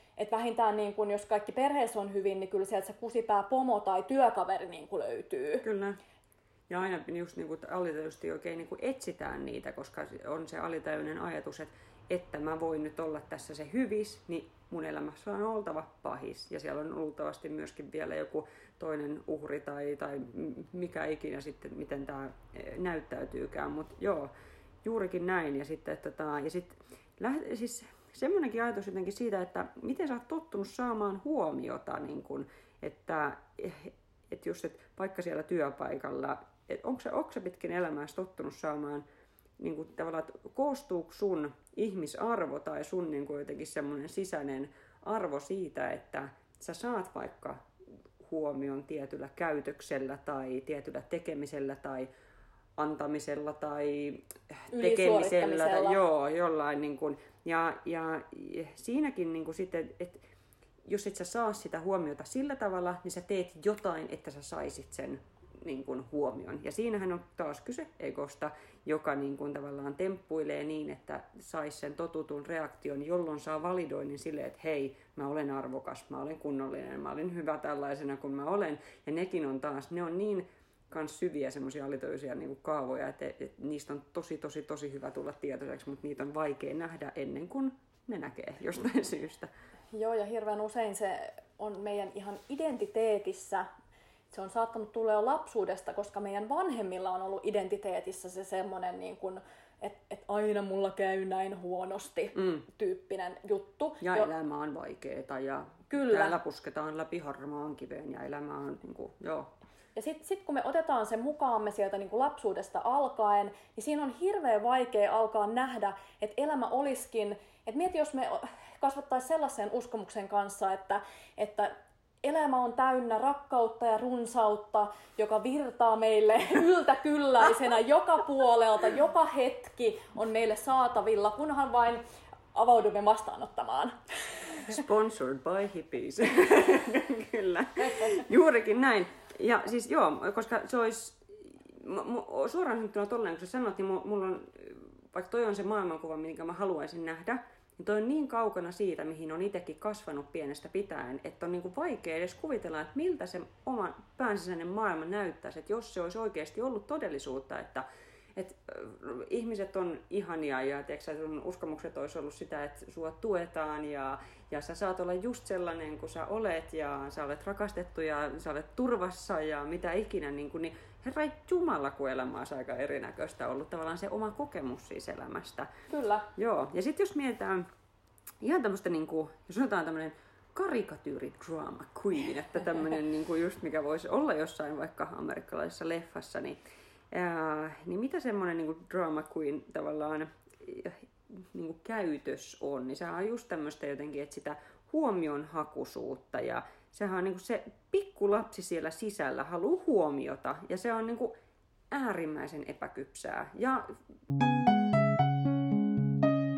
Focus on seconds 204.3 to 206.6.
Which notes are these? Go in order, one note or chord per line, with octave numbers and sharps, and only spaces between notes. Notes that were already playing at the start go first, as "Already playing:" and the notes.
Already playing: C#3
B3 G#5
G#3 F#5
C#3 E5
C#3 F#5
C#4
G#3
C#3
C#4 D#5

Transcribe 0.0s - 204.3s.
Että vähintään niin kun, jos kaikki perheessä on hyvin, niin kyllä sieltä se kusipää pomo tai työkaveri niin löytyy. Kyllä. Ja aina just niin kuin alitajuisesti oikein niin kuin etsitään niitä, koska on se alitajuinen ajatus, että, että mä voin nyt olla tässä se hyvis, niin mun elämässä on oltava pahis. Ja siellä on luultavasti myöskin vielä joku toinen uhri tai, tai mikä ikinä sitten, miten tämä eh, näyttäytyykään. Mutta joo, juurikin näin. Ja sitten, että tota, ja sit, siis semmoinenkin ajatus jotenkin siitä, että miten sä oot tottunut saamaan huomiota, niin kun, että, että just, että vaikka siellä työpaikalla että onko se, onko se pitkin elämää tottunut saamaan niin kuin, tavallaan, että koostuuko sun ihmisarvo tai sun niin kuin, jotenkin semmoinen sisäinen arvo siitä, että sä saat vaikka huomion tietyllä käytöksellä tai tietyllä tekemisellä tai antamisella tai tekemisellä tai joo, jollain niin kuin, ja, ja siinäkin niin kuin sitten, että jos et sä saa sitä huomiota sillä tavalla, niin sä teet jotain, että sä saisit sen niin kuin huomion. Ja siinähän on taas kyse egosta, joka niin kuin tavallaan temppuilee niin, että saisi sen totutun reaktion, jolloin saa validoinnin sille, että hei, mä olen arvokas, mä olen kunnollinen, mä olen hyvä tällaisena kuin mä olen. Ja nekin on taas, ne on niin kans syviä semmoisia alitoisia niin kuin kaavoja, että, että niistä on tosi, tosi, tosi hyvä tulla tietoiseksi, mutta niitä on vaikea nähdä ennen kuin ne näkee jostain syystä. Joo, ja hirveän usein se on meidän ihan identiteetissä se on saattanut tulla jo lapsuudesta, koska meidän vanhemmilla on ollut identiteetissä se semmoinen, niin kuin, että et aina mulla käy näin huonosti mm. tyyppinen juttu. Ja jo... elämä on vaikeaa ja Kyllä. täällä pusketaan läpi harmaan kiveen ja elämä on, niin kuin, joo. Ja sitten sit kun me otetaan sen mukaamme sieltä niin kuin lapsuudesta alkaen, niin siinä on hirveän vaikea alkaa nähdä, että elämä olisikin, että mieti jos me kasvattaisiin sellaisen uskomuksen kanssa, että, että elämä on täynnä rakkautta ja runsautta, joka virtaa meille yltäkylläisenä joka puolelta, joka hetki on meille saatavilla, kunhan vain avaudumme vastaanottamaan. Sponsored by hippies. Kyllä, juurikin näin. Ja siis joo, koska se olisi, suoraan sanottuna tolleen, kun sä sanot, niin mulla on, vaikka toi on se maailmankuva, minkä mä haluaisin nähdä, niin toi on niin kaukana siitä, mihin on itsekin kasvanut pienestä pitäen, että on niin kuin vaikea edes kuvitella, että miltä se oman päänsisäinen maailma näyttäisi, että jos se olisi oikeasti ollut todellisuutta, että että ihmiset on ihania ja tiedätkö, sun uskomukset olisi ollut sitä, että sua tuetaan ja, ja sä saat olla just sellainen kuin sä olet ja sä olet rakastettu ja sä olet turvassa ja mitä ikinä, niin, kuin, niin herra Jumala, kun elämä olisi aika erinäköistä ollut tavallaan se oma kokemus siis elämästä. Kyllä. Joo, ja sitten jos mietitään ihan tämmöistä, niin kuin, jos sanotaan tämmöinen karikatyyri drama queen, että tämmöinen niin kuin just mikä voisi olla jossain vaikka amerikkalaisessa leffassa, niin Ää, niin mitä semmoinen niin drama queen tavallaan, niin kuin käytös on, niin sehän on just tämmöistä jotenkin, että sitä huomionhakuisuutta ja sehän on niin kuin se pikkulapsi siellä sisällä haluaa huomiota ja se on niin kuin äärimmäisen epäkypsää. Ja